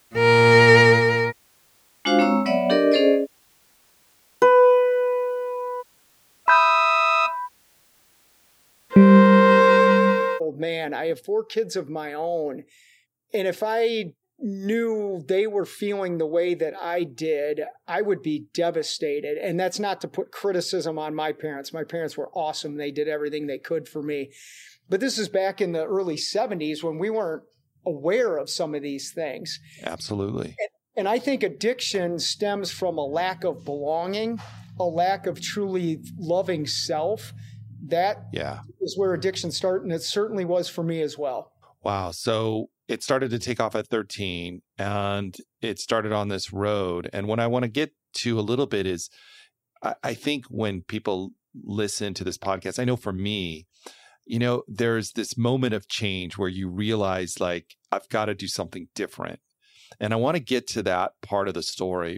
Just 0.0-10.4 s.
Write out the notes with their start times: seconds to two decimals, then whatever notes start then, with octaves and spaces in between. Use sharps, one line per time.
0.16 A#2 A#4
2.05 G#3 D4 F4 F#4 C5 F5
2.19 G#3 C4 C#5 A#5 C#6 E6
2.46 F#3 B3 C#5 D5 E5 F#5
2.70 D4 G4 A4 A#4 D5 D#5
2.91 C#4 G#4 A4 C5 D5 D#5
4.42 B4
6.48 E5 B5 D#6 E6 G6
8.96 G3 A#4 C5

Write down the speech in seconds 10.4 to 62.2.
old man. I have four kids of my own. And if I knew they were feeling the way that I did, I would be devastated. And that's not to put criticism on my parents. My parents were awesome. They did everything they could for me. But this is back in the early 70s when we weren't aware of some of these things. Absolutely. And, and I think addiction stems from a lack of belonging, a lack of truly loving self. That yeah. is where addiction started. And it certainly was for me as well. Wow. So it started to take off at 13 and it started on this road. And what I want to get to a little bit is I, I think when people listen to this podcast, I know for me, you know, there's this moment of change where you realize, like, I've got to do something different. And I want to get to that part of the story